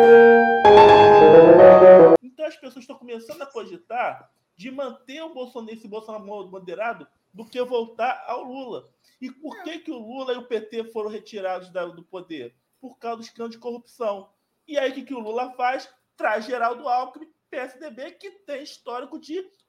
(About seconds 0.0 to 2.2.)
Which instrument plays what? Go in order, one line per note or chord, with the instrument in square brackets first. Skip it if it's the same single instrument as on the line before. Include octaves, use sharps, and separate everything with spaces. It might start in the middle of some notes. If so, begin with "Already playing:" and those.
Already playing: [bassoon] A#3 [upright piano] G5
[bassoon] G#3 [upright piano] G#5
[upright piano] A5
G#5
[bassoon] D#3
E3
F3
[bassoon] F#3 [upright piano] D#5
[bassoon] F#3
E3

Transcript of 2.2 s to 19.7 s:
Então as pessoas estão começando a cogitar de manter o Bolsonaro, esse Bolsonaro moderado do que voltar ao Lula. E por que, que o Lula e o PT foram retirados do poder? Por causa do escândalo de corrupção. E aí o que, que o Lula faz? Traz Geraldo Alckmin, PSDB, que tem histórico de